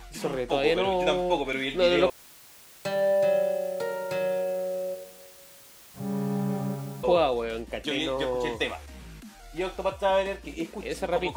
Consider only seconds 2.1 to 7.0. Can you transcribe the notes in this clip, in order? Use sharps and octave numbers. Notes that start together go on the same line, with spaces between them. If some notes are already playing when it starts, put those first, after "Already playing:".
G3
F#3
A#4
F#3
C#3 G3